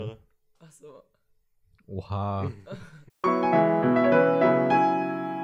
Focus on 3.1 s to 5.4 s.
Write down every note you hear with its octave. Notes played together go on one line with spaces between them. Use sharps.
F#3 B3 E4 C#6
G#5
E3 G#3 E4 E5
B2 B3 E4
E5
C#5
E3 C#4 E4 B4
C#3 F#3 B3 E4 E5
F#3 C#4 E4 G#5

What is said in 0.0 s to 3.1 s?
Gitarre. Achso. oha,